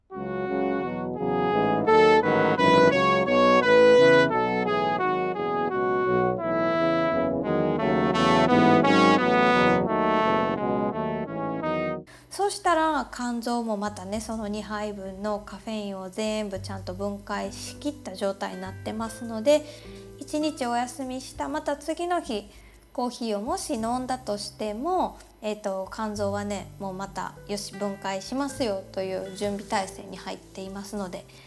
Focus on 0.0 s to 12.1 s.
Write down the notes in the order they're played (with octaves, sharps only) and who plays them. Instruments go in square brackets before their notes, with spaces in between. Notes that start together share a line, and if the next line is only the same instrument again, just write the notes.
[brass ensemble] C#2 C#3 F#3 F#4
C#2 C#3 F#3
E2 B2 F#3
E2 C#3 F#3 G#4
A1 G#2 E3
D#2 D#3 F#3 A4
A1 G#2 D#3 F#3 B4
G#1 F#2 E3 B4
C#2 C#3 F#3 C#5
B1 B2 F#3 C#5
A1 A2 E3 B4
E2 C#3 E3
B1 B2 F#3 A4
B1 A2 E3 G#4
G#1 G#2 D#3 F#3 F#4
F#1 E2 B2 G#4
C#2 B2 F#3 F#4
B1 B2 F#3
B1 A2 E3 E4
E2 C#3 E3
F#1 E2 C#3 E3
E2 D#3 F#3 G#3
D#2 C#3 F#3 A3
E2 C#3 F#3 A3
A1 G#2 E3 B3
G#1 G#2 D#3 F#3 C#4
A1 A2 F#3 B3
F#1 E2 B2 F#3
D#2 D#3 F#3 A3
F#1 E2 B2
C#2 B2 F#3 G#3
D#2 D#3 F#3 A3
A1 G#2 E3 C#4
E2 D#3 F#3 D#4